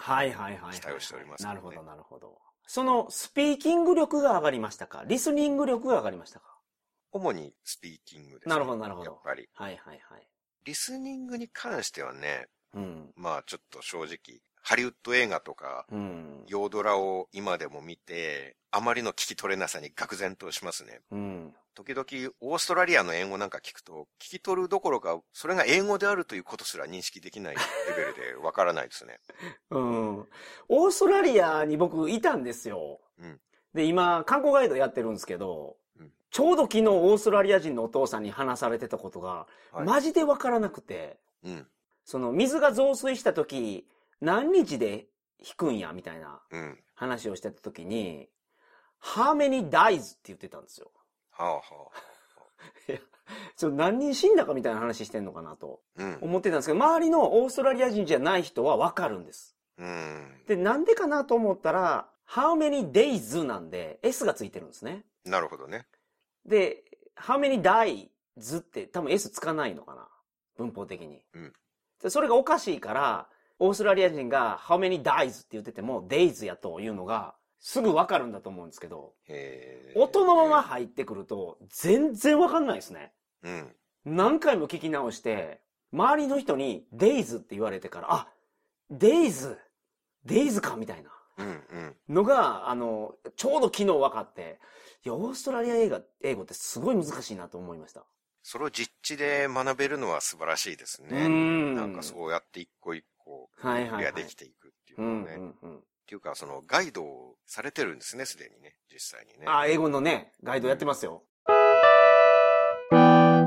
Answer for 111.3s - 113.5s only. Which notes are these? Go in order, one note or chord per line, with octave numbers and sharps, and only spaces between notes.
G#4 B4 E5
D5
E3 B3 D5 G5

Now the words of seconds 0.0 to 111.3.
はい、はい、はいはい。期待をしておりますねなるほど、なるほど。その、スピーキング力が上がりましたか？リスニング力が上がりましたか？主にスピーキングです、なるほどなるほどやっぱり。はい、はい、はい。リスニングに関してはね、うん。まあちょっと正直、ハリウッド映画とか、うん。洋ドラを今でも見て、あまりの聞き取れなさに愕然としますね。うん。時々、オーストラリアの英語なんか聞くと、聞き取るどころか、それが英語であるということすら認識できないレベルでわからないですね。うん。オーストラリアに僕いたんですよ。うんで、今、観光ガイドやってるんですけど、うんちょうど昨日オーストラリア人のお父さんに話されてたことが、はいマジでわからなくて、うん。その水が増水した時、何日で引くんや、みたいなうん。話をしてた時に、how many dies って言ってたんですよ。はあはその何人死んだかみたいな話してんのかなとあ。うん。思ってたんですけど、周りのオーストラリア人じゃない人はわかるんです。うん。で、なんでかなと思ったら、how many days なんで S がついてるんですね。なるほどね。で、how many dies って多分 S つかないのかな？文法的に。うん でそれがおかしいから、オーストラリア人が how many dies って言ってても days やというのがすぐわかるんだと思うんですけど、へー音のまま。入ってくると全然わかんないですね。うん。何回も聞き直して、周りの人に days って言われてから、あ、days、days かみたいな。うん。うん。のが、あの、ちょうど昨日分かって、いや、オーストラリア映画、英語ってすごい難しいなと思いました。それを実地で学べるのは素晴らしいですうね。ん。なんかそうやって一個一個、はいはいできていくっていううんのをね。うんうん。っていうか、そのガイドをされてるんですね、すでにね。実際にね。あ、英語のね、ガイドやってますよ。